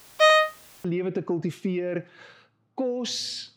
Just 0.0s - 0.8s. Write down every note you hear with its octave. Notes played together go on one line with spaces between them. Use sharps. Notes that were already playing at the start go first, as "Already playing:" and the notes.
D#5